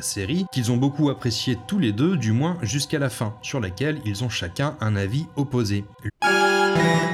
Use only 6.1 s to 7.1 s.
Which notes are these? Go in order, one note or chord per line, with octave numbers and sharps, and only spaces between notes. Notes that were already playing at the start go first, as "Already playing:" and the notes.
G3 F4 G#5 F6
E3 A#6